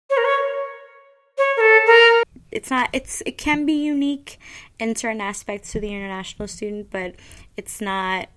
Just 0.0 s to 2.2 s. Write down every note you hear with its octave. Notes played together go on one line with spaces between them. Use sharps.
C#5
A#4
C#5
C#5
A#4
A4
A#4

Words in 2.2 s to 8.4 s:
It's not. It's. It can be unique in certain aspects to the international student, but it's not.